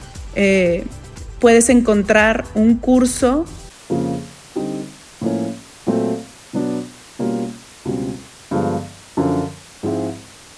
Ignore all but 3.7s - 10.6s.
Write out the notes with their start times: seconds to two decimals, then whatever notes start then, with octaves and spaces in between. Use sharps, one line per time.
3.90 F2 C#3 F3 A#3
4.56 D3 G3 C4 D#4 G4
5.22 A2 F3 A#3 C#4
5.87 A#2 F#3 A3 C4
6.53 B2 F#3 B3 D4
7.19 B2 G3 A#3 C#4 F4
7.85 C#2 B2 G3 C4
8.51 G2 D3 F3 G#3 B3
9.17 F#2 D3 F3
9.83 G#2 F3 G#3 C4 E4